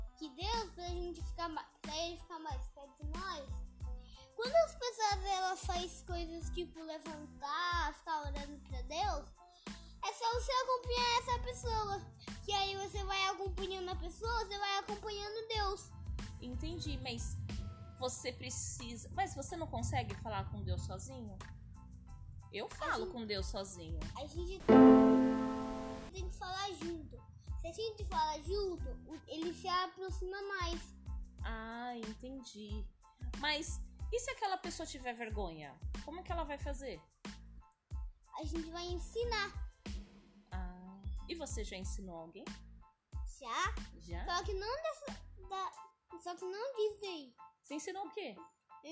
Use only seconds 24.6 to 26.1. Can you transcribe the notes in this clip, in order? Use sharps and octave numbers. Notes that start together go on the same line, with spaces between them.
A3 C4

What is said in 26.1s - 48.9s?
tem que falar junto. Se a gente fala junto, ele se aproxima mais. Ah, entendi. Mas e se aquela pessoa tiver vergonha? Como que ela vai fazer? A gente vai ensinar. Ah, e você já ensinou alguém? Já? Já? Só que não dessa. Da, só que não aí. Você ensinou o quê? Eu